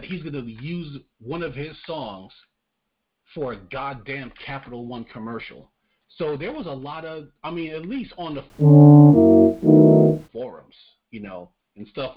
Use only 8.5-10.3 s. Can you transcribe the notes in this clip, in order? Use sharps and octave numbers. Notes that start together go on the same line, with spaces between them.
D3 C#4
F#2 F#3 A#3 E4
D#3 F#3 A3 B3 D#4 E4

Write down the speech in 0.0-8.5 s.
he's going to use one of his songs for a goddamn Capital One commercial. So there was a lot of, I mean, at least on the